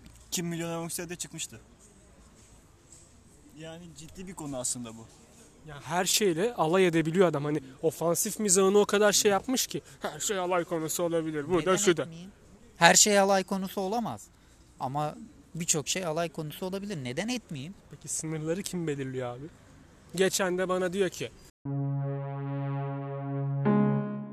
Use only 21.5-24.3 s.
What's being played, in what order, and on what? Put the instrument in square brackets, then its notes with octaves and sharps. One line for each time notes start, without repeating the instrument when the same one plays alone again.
[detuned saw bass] C#3
[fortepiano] G#3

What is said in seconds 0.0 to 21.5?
Kim Milyoner Olmak İster'de çıkmıştı. Yani ciddi bir konu aslında bu. Ya her şeyle alay edebiliyor adam. Hani ofansif mizahını o kadar şey yapmış ki. Her şey alay konusu olabilir. Bu da Neden şu da. Her şey alay konusu olamaz. Ama birçok şey alay konusu olabilir. Neden etmeyeyim? Peki sınırları kim belirliyor abi? Geçen de bana diyor ki